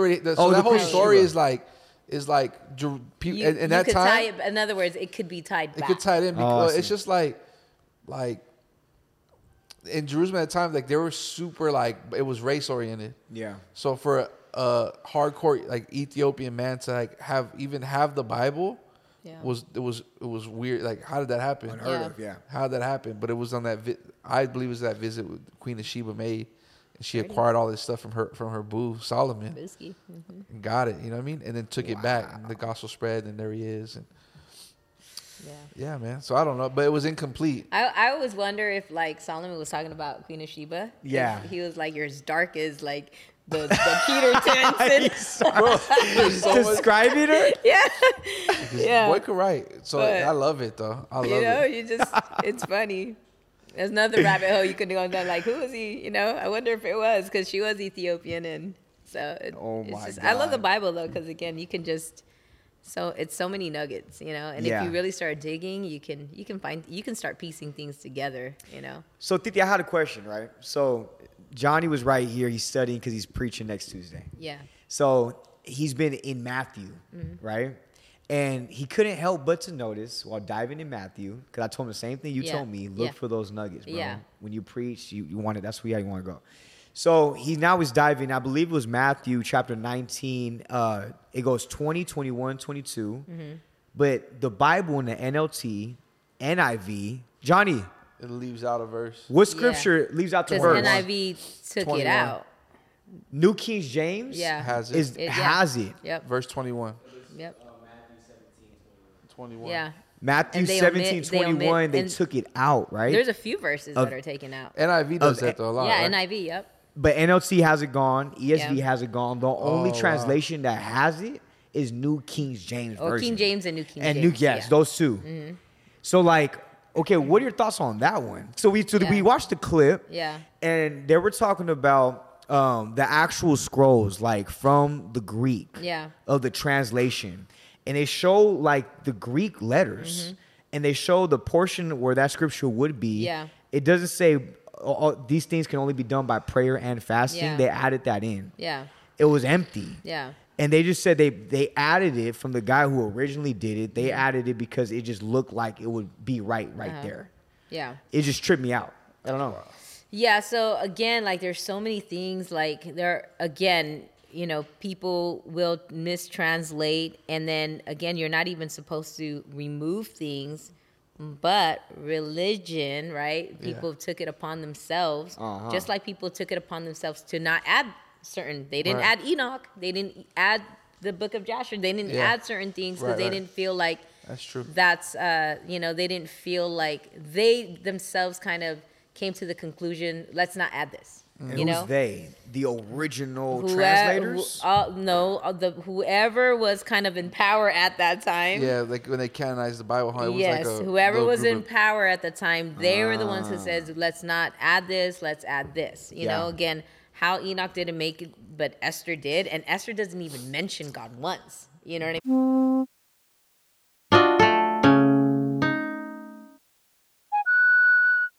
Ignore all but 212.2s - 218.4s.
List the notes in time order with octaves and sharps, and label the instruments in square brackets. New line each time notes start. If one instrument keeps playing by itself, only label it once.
[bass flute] C4
[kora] D4 F4 F#4 D#5
A3 A4
C#3 C#4
D#4
[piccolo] G#5
F#6